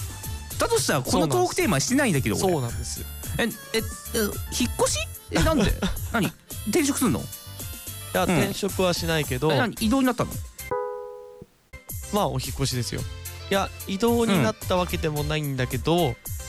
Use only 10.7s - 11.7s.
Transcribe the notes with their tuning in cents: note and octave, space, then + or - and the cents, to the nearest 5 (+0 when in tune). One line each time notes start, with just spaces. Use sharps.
G#4 +0 B4 +0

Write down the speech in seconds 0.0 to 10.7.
だとしたらこのトークテーマしてないんだけどそうなんです。えええ引っ越し？えなんで？何？転職すんの？いや、うん。転職はしないけど。え何？移動になったの？